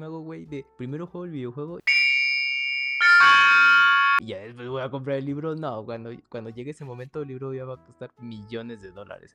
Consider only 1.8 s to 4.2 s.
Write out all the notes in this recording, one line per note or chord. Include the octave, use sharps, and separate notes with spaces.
B6 C#7 D7 F7
F6 A6 C#7
C#6 G6 G#6 C#7 F#7